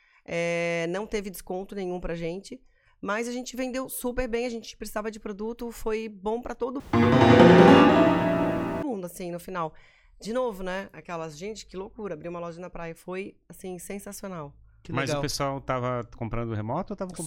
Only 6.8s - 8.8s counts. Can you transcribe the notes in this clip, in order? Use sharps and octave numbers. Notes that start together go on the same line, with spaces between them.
A#2
B2
C3
A#2
B2
F3
F#3
G3
C#4
D4
D#4
E4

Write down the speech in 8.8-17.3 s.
mundo, assim, no final. De novo, né? Aquelas, gente, que loucura, abrir uma loja na praia. Foi, assim, sensacional. Que Mas legal. o pessoal tava comprando remoto ou tava comprando?